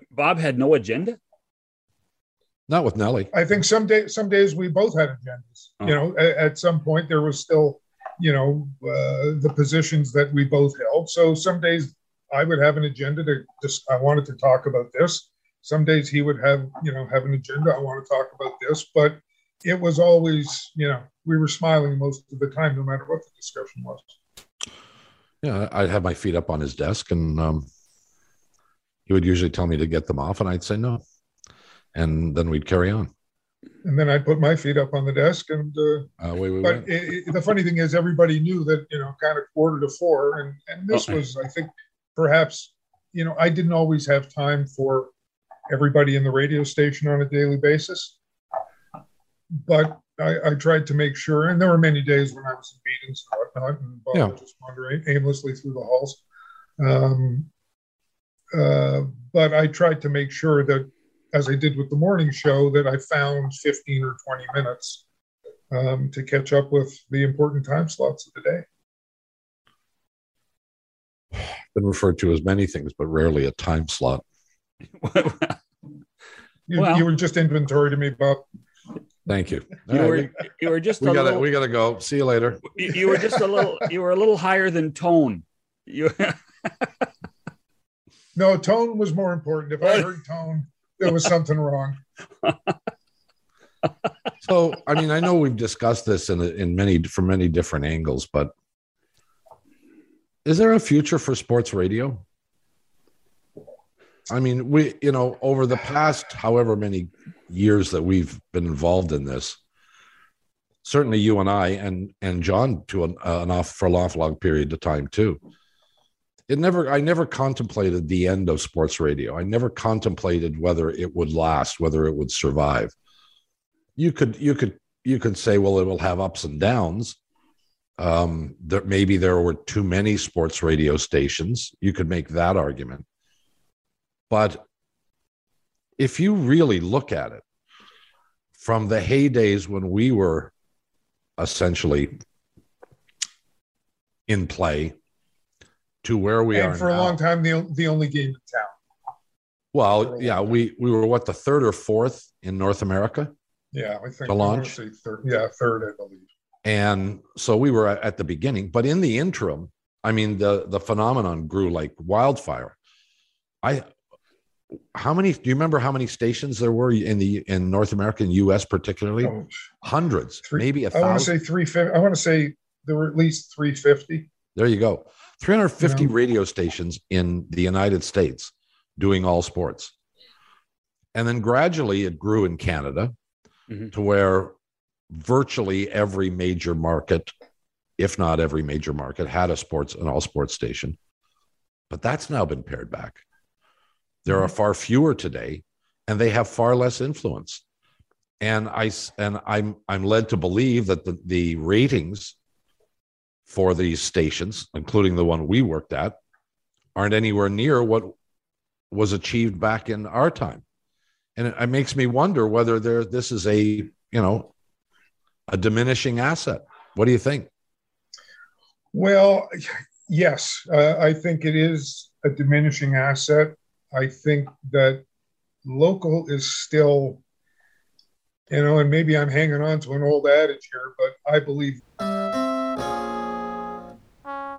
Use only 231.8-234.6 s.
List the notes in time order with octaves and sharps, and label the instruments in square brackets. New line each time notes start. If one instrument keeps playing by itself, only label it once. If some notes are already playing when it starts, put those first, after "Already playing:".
[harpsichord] G3 [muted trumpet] E5
[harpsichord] C4
[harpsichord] A#1 F3 C#4 [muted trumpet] G#4
[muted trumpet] C#4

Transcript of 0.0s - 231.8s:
Bob had no agenda. Not with Nellie. I think some day some days we both had agendas. Oh. You know, at, at, some point there was still, you know, uh, the positions that we both held. So some days I would have an agenda to just I wanted to talk about this. Some days he would have, you know, have an agenda. I want to talk about this, but it was always, you know, we were smiling most of the time, no matter what the discussion was. Yeah, I'd have my feet up on his desk and um, he would usually tell me to get them off, and I'd say no, and then we'd carry on. And then I'd put my feet up on the desk, and uh, uh, wait, but it, it, the funny thing is, everybody knew that you know, kind of quarter to four, and and this okay. was, I think, perhaps, you know, I didn't always have time for everybody in the radio station on a daily basis. But I, I tried to make sure, and there were many days when I was in meetings and whatnot, and Bob Yeah. would just wandering aimlessly through the halls. Um, uh, but I tried to make sure that, as I did with the morning show, that I found 15 or 20 minutes um, to catch up with the important time slots of the day. Been referred to as many things, but rarely a time slot. You, Well- you were just inventory to me, Bob. Thank you. you All were right, you were just we, we a gotta little, we gotta go. See you later. you, you were just a little you were a little higher than tone. You No, tone was more important. If I heard tone, there was something wrong. So, I mean, I know we've discussed this in in many from many different angles, but is there a future for sports radio? I mean, we, you know, over the past however many years that we've been involved in this, certainly you and I, and and John to an, uh, an off for an awful long period of time too. It never, I never contemplated the end of sports radio. I never contemplated whether it would last, whether it would survive. You could you could you could say well it will have ups and downs. Um that maybe there were too many sports radio stations. You could make that argument. But if you really look at it from the heydays when we were essentially in play to where we are. and are for a long time, the, the only game in town. well yeah time. we we were what the third or fourth in north america Yeah, I think To I launch? third. Yeah, third, I believe. and so we were at the beginning but in the interim i mean the the phenomenon grew like wildfire i how many do you remember how many stations there were in the in north america and us particularly Oh, hundreds Three- maybe a I want to say three fifty. I want to say there were at least three fifty. there you go 350 Yeah. radio stations in the united states doing all sports. And then gradually it grew in canada Mhm. to where virtually every major market if not every major market had a sports an all sports station. But that's now been pared back. There are far fewer today and they have far less influence. And I and i'm i'm led to believe that the, the ratings for these stations including the one we worked at aren't anywhere near what was achieved back in our time. And it, it makes me wonder whether there this is a you know a diminishing asset. What do you think? Well, yes, uh, I think it is a diminishing asset. I think that local is still, you know, and maybe I'm hanging on to an old adage here, but I believe